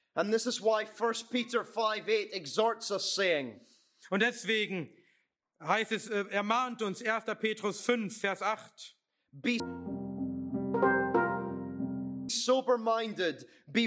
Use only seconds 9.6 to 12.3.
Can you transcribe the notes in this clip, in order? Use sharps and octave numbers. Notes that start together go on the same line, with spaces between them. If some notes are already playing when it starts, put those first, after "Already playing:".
Already playing: F2 F4 A#4
C3 G3
F2
C3 G3
A#4
F2 G4 C5
C3 G3 F4 A#4
F2
C3 G3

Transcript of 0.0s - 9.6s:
And this is why 1 Peter 5 8 exhorts us, saying, Und deswegen heißt es, äh, ermahnt uns 1. Petrus 5, Vers 8. Be